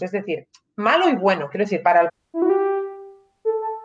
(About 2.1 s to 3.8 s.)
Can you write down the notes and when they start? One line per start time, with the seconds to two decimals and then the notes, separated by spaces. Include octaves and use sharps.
2.34 E4
2.42 F#4
2.50 G4
3.45 A4
3.61 A4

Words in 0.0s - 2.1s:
es decir, malo y bueno. Quiero decir, para el